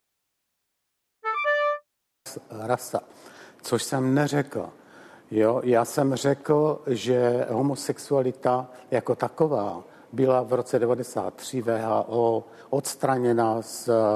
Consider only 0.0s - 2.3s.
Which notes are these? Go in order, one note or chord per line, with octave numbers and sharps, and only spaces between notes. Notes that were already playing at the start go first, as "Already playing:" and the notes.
A4
D6
D5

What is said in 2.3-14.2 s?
rasa, což jsem neřekl. Jo, já jsem řekl, že homosexualita jako taková byla v roce 93 VHO odstraněna z,